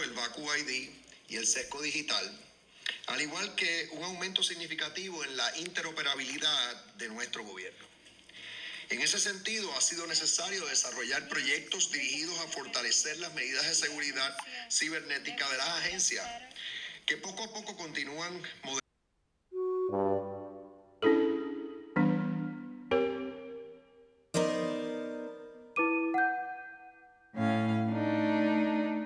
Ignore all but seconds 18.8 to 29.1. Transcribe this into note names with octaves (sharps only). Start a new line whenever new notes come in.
F#4
G2 D5
C#4 D4 E4 G#4 A4
E3 G3 B3 D4
C4 G4 A#4 C#5
B3 D#4 A#4 C5 D5
E4 B4 D6 D#7
F#5 G6
A2 C#4 F5
A3 D4 D#4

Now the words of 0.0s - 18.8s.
el VACU ID y el SESCO Digital, al igual que un aumento significativo en la interoperabilidad de nuestro gobierno. En ese sentido, ha sido necesario desarrollar proyectos dirigidos a fortalecer las medidas de seguridad cibernética de las agencias que poco a poco continúan